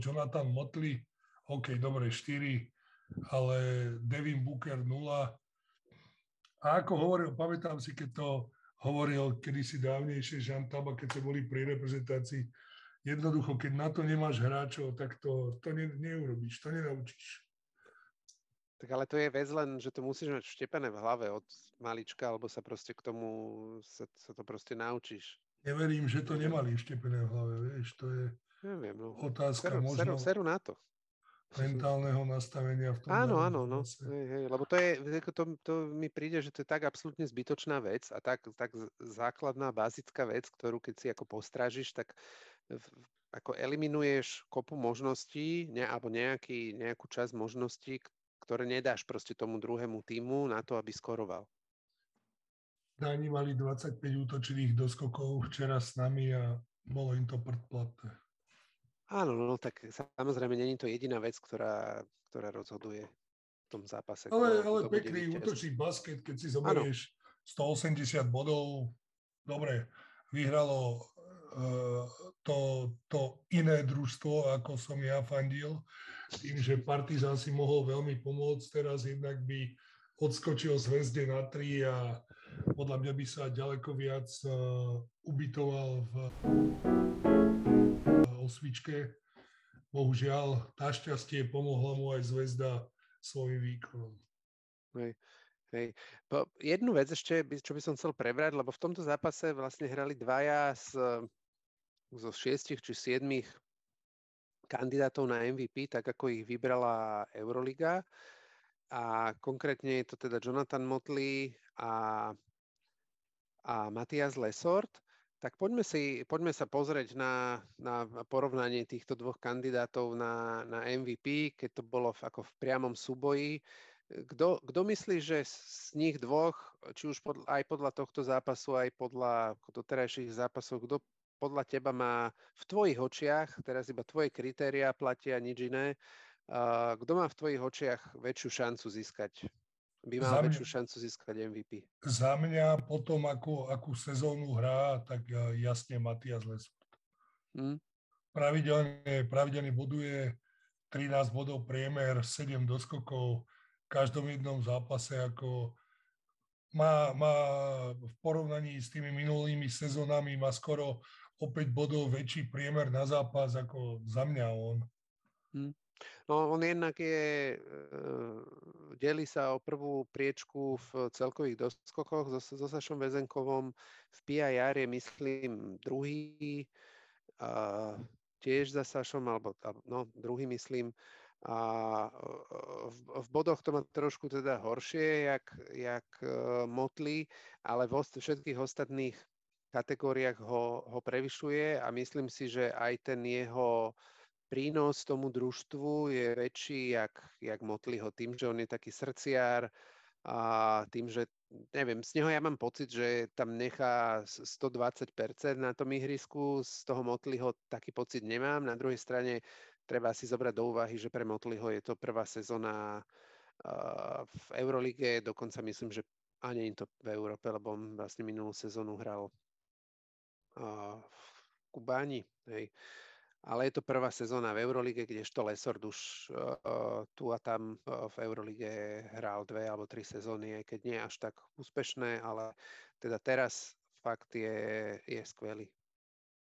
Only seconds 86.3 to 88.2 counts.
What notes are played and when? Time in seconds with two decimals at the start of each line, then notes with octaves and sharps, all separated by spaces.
86.44 C3 D#3 G#3 B3
86.84 F#3 B3 E4 G4
87.24 F3 A3 C#4 E4 G#4
87.65 B2 G#3 B3 D#4
88.06 D#3 G3 A#3 C#4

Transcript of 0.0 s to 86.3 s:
Jonathan Motley, OK, dobre, 4, ale Devin Booker 0. A ako hovoril, pamätám si, keď to hovoril kedysi dávnejšie Jean Taba, keď ste boli pri reprezentácii, jednoducho, keď na to nemáš hráčov, tak to, to ne, neurobíš, to nenaučíš. Tak ale to je vec len, že to musíš mať vštepené v hlave od malička, alebo sa proste k tomu, sa, sa to proste naučíš. Neverím, že to nemali vštepené v hlave, vieš, to je Neviem, no. otázka seru, možno seru, seru na to. mentálneho nastavenia v tom. Áno, áno, no. Hej, hej, lebo to, je, to, to mi príde, že to je tak absolútne zbytočná vec a tak, tak základná, bazická vec, ktorú keď si ako postražíš, tak ako eliminuješ kopu možností ne, alebo nejaký, nejakú časť možností, ktoré nedáš proste tomu druhému týmu na to, aby skoroval. Dáni mali 25 útočných doskokov včera s nami a bolo im to predplatné. Áno, no tak samozrejme, není to jediná vec, ktorá, ktorá rozhoduje v tom zápase. Ale, ale pekný útočný basket, keď si zoberieš 180 bodov, dobre, vyhralo uh, to, to iné družstvo, ako som ja fandil, tým, že Partizan si mohol veľmi pomôcť, teraz jednak by odskočil zväzde na 3 a podľa mňa by sa ďaleko viac uh, ubytoval v